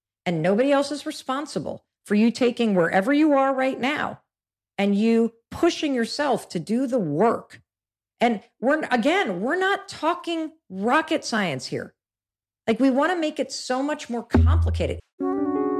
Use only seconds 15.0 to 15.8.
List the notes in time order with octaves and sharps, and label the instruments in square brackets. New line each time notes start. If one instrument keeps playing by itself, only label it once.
[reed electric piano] C#4 [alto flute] F#4
[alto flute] G4
[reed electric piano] D4
[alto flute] F#4
[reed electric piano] G#4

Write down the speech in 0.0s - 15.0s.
and nobody else is responsible for you taking wherever you are right now and you pushing yourself to do the work. And we're, again, we're not talking rocket science here. Like we want to make it so much more complicated.